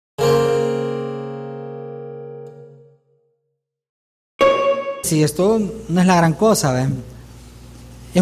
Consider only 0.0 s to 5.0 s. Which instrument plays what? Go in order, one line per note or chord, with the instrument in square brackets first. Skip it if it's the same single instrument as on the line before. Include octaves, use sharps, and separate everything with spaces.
[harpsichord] C#3 A#3 C4
[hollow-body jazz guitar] C#5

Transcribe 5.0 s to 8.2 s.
si esto no es la gran cosa, ¿ve? es